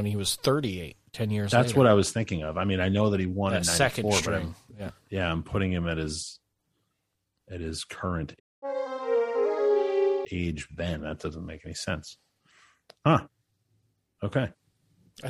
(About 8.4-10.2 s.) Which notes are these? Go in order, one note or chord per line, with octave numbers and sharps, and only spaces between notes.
C#4 C5
C#4
C4
C4 A#4
A#3
A#3
C4 G#4
D#4
C#4
C#4 G4